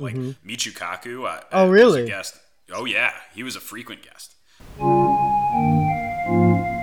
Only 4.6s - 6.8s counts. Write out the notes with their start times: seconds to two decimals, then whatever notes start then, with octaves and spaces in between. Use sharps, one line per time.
4.79 C#3 G3 C#4 F4 G#5
5.52 G2 D#3 A#3 G5
5.89 F5
6.25 G#2 F3 A#3 C#4 F4